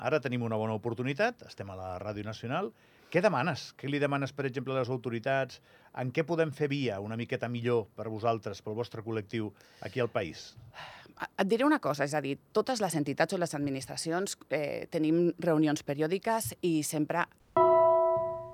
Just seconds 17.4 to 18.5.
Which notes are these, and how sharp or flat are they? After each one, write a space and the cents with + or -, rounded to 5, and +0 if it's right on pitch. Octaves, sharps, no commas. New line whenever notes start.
F#4 -25 E5 +0 B5 +0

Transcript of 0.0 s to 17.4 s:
Ara tenim una bona oportunitat, estem a la Ràdio Nacional. Què demanes? Què li demanes, per exemple, a les autoritats? En què podem fer via una miqueta millor per vosaltres, pel vostre col·lectiu, aquí al país? Et diré una cosa, és a dir, totes les entitats o les administracions eh, tenim reunions periòdiques i sempre